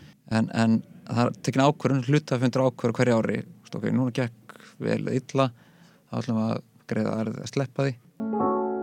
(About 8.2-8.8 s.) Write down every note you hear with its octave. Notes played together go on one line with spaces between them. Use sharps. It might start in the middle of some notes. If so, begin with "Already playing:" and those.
Already playing: A3 C#4
G#4
C#4 F#4 A4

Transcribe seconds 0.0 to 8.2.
en, en það er tekin ákvörðun hlutafundur ákvörður hverju ári. Þú veist, ok, núna gekk vel illa þá ætlum við að greiða arð að sleppa því.